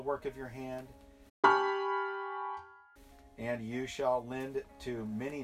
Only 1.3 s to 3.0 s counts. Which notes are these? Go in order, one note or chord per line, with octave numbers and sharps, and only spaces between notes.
G4 G#5 A5 B5 C#6 F6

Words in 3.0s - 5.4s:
And you shall lend to many